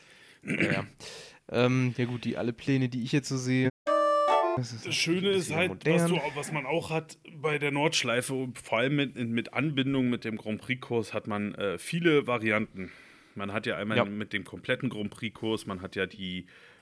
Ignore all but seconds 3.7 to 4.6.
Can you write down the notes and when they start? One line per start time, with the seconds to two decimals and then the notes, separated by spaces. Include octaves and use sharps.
3.87 D#4 D5
4.28 F#4 A4 E5
4.43 F4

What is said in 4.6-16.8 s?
Das, Das Schöne ist halt, modern. was, du, was man auch hat bei der Nordschleife, vor allem mit, mit Anbindung mit dem Grand Prix-Kurs, hat man äh, viele Varianten. Man hat ja einmal Ja. mit dem kompletten Grand Prix-Kurs, man hat ja die